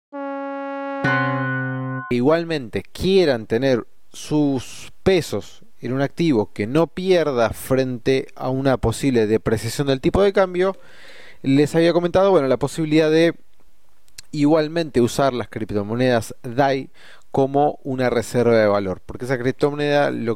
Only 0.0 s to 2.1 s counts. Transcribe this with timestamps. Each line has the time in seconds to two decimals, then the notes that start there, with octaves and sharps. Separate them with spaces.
0.15 C#4
1.04 C3 F#5 C6